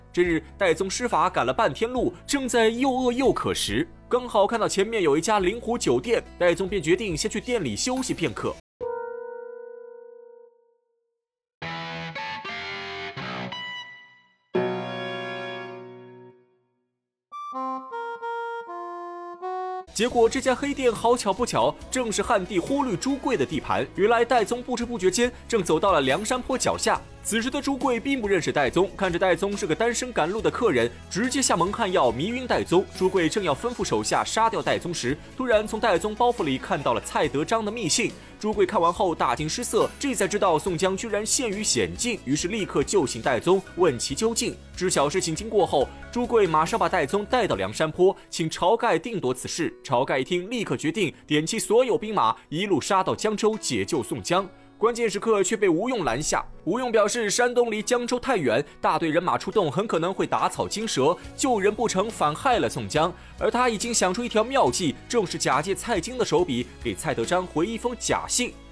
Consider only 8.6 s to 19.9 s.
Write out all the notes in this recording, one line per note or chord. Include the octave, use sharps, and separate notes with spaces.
A#4 B4
E2 E3
C#5 A5
G4 F5
B1 C3
B5
B2 F#3 G3 F4 C#5
D6
C4
A#4
A#4
F4
F#4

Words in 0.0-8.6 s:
这日，戴宗施法赶了半天路，正在又饿又渴时，刚好看到前面有一家灵狐酒店，戴宗便决定先去店里休息片刻。